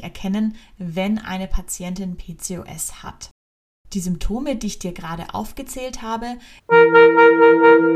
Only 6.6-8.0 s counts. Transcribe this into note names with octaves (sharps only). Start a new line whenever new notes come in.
E3 A#4
A#4
A#4
A#4
A#4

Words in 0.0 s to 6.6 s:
erkennen, wenn eine Patientin PCOS hat. Die Symptome, die ich dir gerade aufgezählt habe,